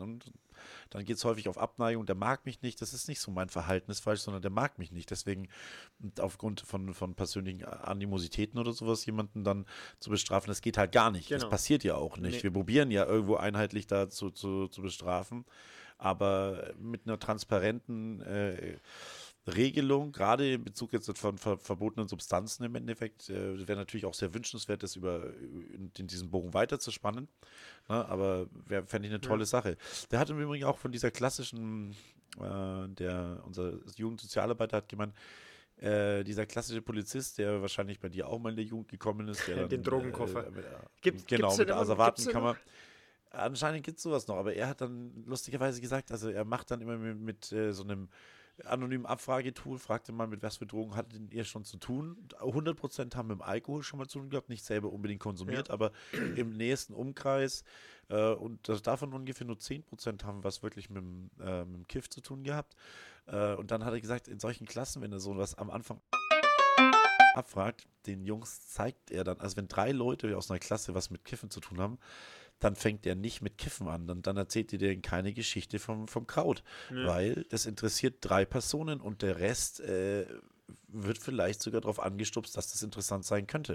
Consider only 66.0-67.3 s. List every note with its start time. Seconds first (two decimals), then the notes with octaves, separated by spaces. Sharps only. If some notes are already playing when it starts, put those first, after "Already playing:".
66.13 D#6
66.31 D#4
66.43 D5
66.58 C#5
66.78 C4
66.93 A4
67.04 G5
67.20 G5